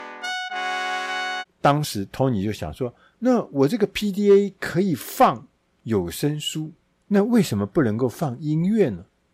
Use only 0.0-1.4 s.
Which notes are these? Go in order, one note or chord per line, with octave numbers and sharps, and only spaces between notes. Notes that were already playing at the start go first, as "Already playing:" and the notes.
Already playing: G#3 B3 D4 F#4
F#5
G#3 C#4 F#4 F#5
F#5